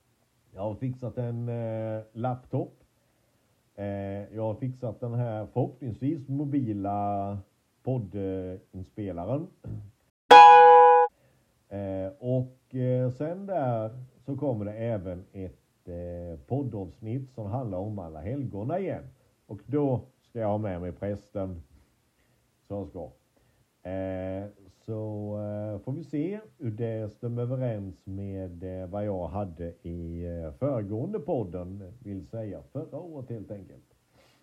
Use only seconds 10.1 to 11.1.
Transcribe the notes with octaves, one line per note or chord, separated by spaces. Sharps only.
B4 G#5